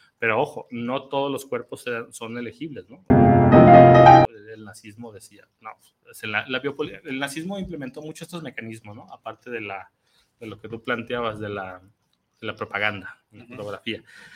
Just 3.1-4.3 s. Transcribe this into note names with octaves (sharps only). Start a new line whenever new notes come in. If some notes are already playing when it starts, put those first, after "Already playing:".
Already playing: G1 F2 C3 F3 G#3 F5
D2 C3 F3 D#5
F5
D#5
D#5
G5